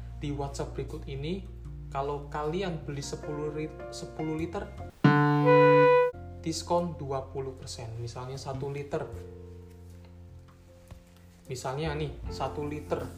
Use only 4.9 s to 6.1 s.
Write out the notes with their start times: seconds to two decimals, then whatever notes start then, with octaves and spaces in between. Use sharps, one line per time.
5.04 D3
5.43 B4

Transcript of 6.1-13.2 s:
diskon 20% misalnya 1 liter. Misalnya nih satu liter